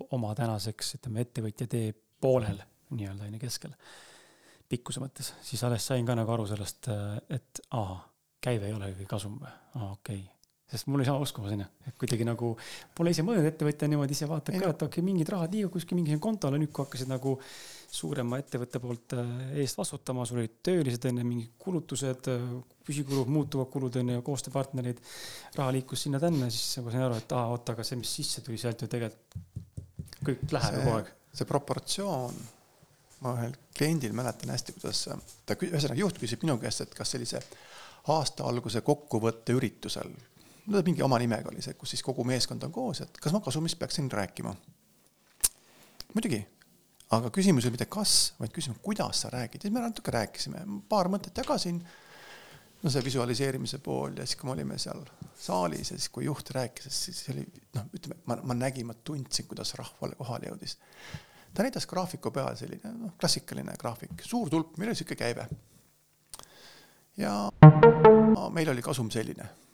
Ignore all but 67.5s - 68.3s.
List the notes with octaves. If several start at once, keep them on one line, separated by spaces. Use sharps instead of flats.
D#3
A#3
A3